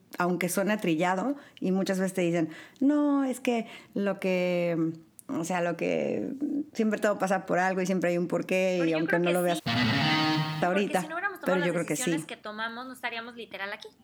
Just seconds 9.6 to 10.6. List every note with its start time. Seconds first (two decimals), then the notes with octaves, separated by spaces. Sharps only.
9.67 A#2
9.75 B2
9.84 A2
9.92 C#3
10.01 D#3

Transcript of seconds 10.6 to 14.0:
ahorita. pero yo creo que sí. que tomamos, no estaríamos literal aquí,